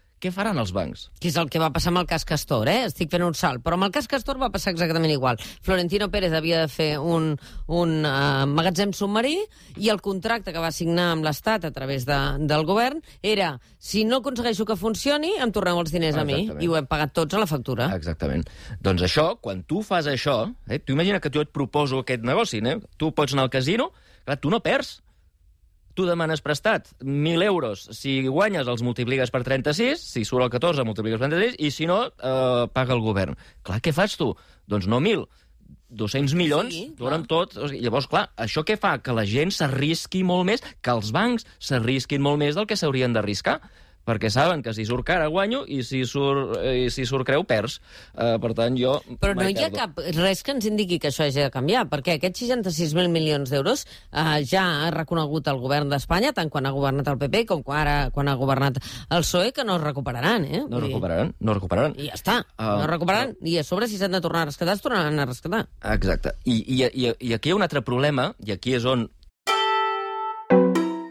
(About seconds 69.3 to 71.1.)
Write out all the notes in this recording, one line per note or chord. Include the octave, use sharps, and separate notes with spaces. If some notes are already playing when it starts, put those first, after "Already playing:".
G4 A4
F#3 C4 B4
E4 A#5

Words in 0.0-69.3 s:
què faran els bancs? Que és el que va passar amb el cas Castor, eh? Estic fent un salt. Però amb el cas Castor va passar exactament igual. Florentino Pérez havia de fer un, un uh, magatzem submarí i el contracte que va signar amb l'Estat a través de, del govern era si no aconsegueixo que funcioni, em torneu els diners a mi. I ho hem pagat tots a la factura. Exactament. Doncs això, quan tu fas això, eh, tu imagina que tu et proposo aquest negoci, eh? tu pots anar al casino, clar, tu no perds, tu demanes prestat 1.000 euros, si guanyes els multipliques per 36, si surt el 14 multipliques per 36, i si no, eh, paga el govern. Clar, què fas tu? Doncs no 1.000, 200 milions, Sí, amb tot. O sigui, llavors, clar, això què fa? Que la gent s'arrisqui molt més, que els bancs s'arrisquin molt més del que s'haurien d'arriscar perquè saben que si surt cara guanyo i si surt, eh, i si surt creu perds. Uh, per tant, jo Però no hi ha perdo. cap, res que ens indiqui que això hagi de canviar, perquè aquests 66.000 milions d'euros eh, ja ha reconegut el govern d'Espanya, tant quan ha governat el PP com quan, ara, quan ha governat el PSOE, que no es recuperaran. Eh? No Vull dir, recuperaran, no recuperaran. I ja està, Ah, no es recuperaran. I a sobre, si s'han de tornar a rescatar, es tornaran a rescatar. Exacte. I, i, i, I aquí hi ha un altre problema, i aquí és on